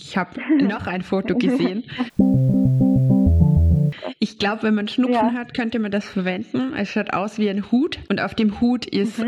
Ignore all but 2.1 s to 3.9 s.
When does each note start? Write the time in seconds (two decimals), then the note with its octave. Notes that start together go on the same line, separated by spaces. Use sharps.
2.19 G3 C4
2.34 C3
2.49 G3 C4
2.65 C3
2.80 G3 C4
2.96 C3
3.10 G3 C4
3.26 E2
3.40 D3 F3
3.56 E2
3.71 D3 F3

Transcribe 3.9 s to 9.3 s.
Ich glaube, wenn man Schnupfen ja. hat, könnte man das verwenden. Es schaut aus wie ein Hut und auf dem Hut ist mhm.